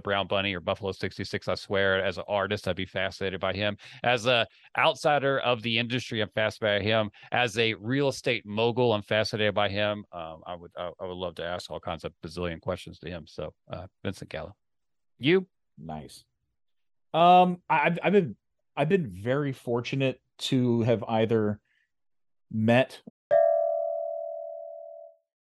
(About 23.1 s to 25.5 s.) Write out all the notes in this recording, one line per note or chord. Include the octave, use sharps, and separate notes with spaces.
D5 E5 F5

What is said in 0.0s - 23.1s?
Brown Bunny or Buffalo 66. I swear, as an artist, I'd be fascinated by him. As a outsider of the industry, I'm fascinated by him. As a real estate mogul, I'm fascinated by him. Um, I would I, I, would love to ask all kinds of bazillion questions to him. So uh, Vincent Gallo. You? Nice. Um, I've I've been I've been very fortunate to have either met